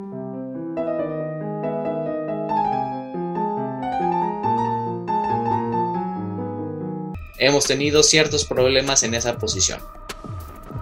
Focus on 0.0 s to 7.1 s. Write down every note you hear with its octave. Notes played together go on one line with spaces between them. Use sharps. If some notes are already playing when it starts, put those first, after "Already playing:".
Already playing: G3
C3
C4
E3
B3 E5
D#5
D#3 D5
D#5
D#3
G#3
B3 E5
D#3 E5
D#3 D#5
G#3 E5
G#3 A5
G#5
G5
C3 G#5
C4
F3
G#3 A5
C3
C4 F#5
G5
F3 G#5
A5
G#3 A#5
A#2 A5
A#5
A#2 A5
F3
G#3 A5
A5
A#2 G#5
A5
A#2 A#5
F3 A5
F#3 G#5
G#2
B3
D#3
F#3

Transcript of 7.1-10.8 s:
hemos tenido ciertos problemas en esa posición.